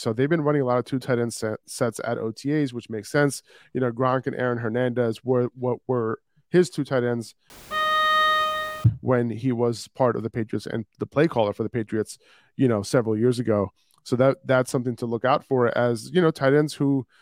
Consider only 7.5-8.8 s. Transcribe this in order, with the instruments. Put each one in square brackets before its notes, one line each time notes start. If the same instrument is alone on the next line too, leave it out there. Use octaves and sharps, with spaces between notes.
[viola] D#5